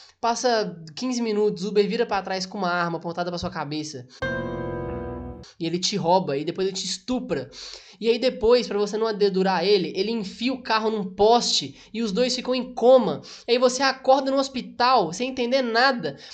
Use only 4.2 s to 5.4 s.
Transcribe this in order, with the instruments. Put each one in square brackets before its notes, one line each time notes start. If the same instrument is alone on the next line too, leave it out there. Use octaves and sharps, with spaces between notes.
[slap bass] F1 A#3 [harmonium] A#2 E4 [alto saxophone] B3 [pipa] C5
[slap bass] B1 E2